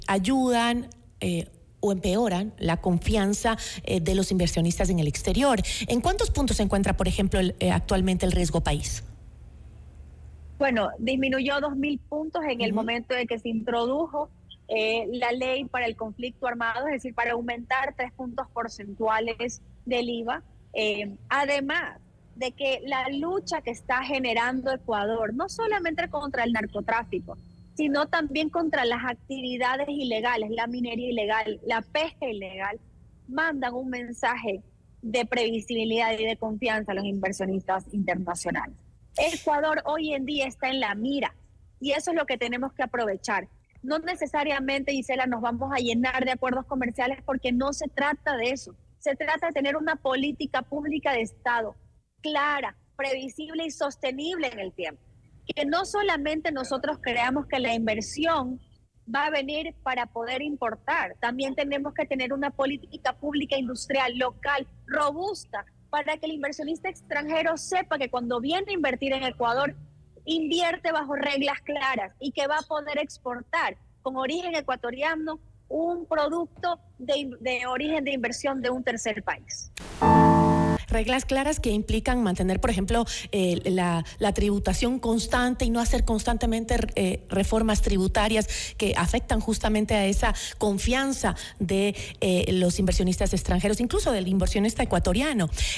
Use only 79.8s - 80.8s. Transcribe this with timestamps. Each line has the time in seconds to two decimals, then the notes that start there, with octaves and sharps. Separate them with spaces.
80.01 F2 E3 A3 A5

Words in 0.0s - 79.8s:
ayudan eh, o empeoran la confianza eh, de los inversionistas en el exterior. ¿En cuántos puntos se encuentra, por ejemplo, actualmente el riesgo país? Bueno, disminuyó dos mil puntos en el momento de que se introdujo la ley para el conflicto armado, es decir, para aumentar tres puntos porcentuales del IVA. además, de que la lucha que está generando Ecuador, no solamente contra el narcotráfico, sino también contra las actividades ilegales, la minería ilegal, la pesca ilegal, mandan un mensaje de previsibilidad y de confianza a los inversionistas internacionales. Ecuador hoy en día está en la mira y eso es lo que tenemos que aprovechar. No necesariamente, Gisela, nos vamos a llenar de acuerdos comerciales porque no se trata de eso. Se trata de tener una política pública de Estado clara, previsible y sostenible en el tiempo. Que no solamente nosotros creamos que la inversión va a venir para poder importar, también tenemos que tener una política pública industrial local robusta para que el inversionista extranjero sepa que cuando viene a invertir en Ecuador, invierte bajo reglas claras y que va a poder exportar con origen ecuatoriano un producto de, origen de inversión de un tercer país.